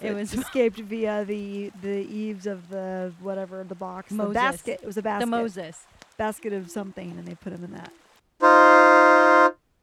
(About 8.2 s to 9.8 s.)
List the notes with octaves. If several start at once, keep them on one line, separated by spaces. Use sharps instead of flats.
D#4 F4 C5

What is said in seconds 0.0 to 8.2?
It was- escaped via the the eaves of the whatever the box, Moses. the basket. It was a basket. the Moses basket of something, and they put them in that.